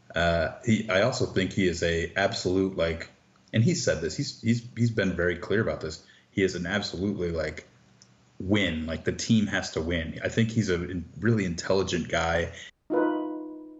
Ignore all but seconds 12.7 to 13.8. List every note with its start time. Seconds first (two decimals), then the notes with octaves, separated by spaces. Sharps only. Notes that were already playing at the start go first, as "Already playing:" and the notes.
12.90 D#4 F4 B4